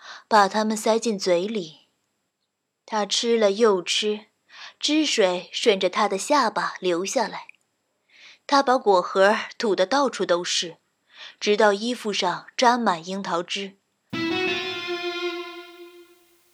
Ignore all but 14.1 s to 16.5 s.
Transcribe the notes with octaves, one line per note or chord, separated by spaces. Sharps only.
E4
F#4
F4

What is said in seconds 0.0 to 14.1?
把它们塞进嘴里。他吃了又吃，汁水顺着他的下巴流下来。他把果核吐得到处都是，直到衣服上沾满樱桃汁，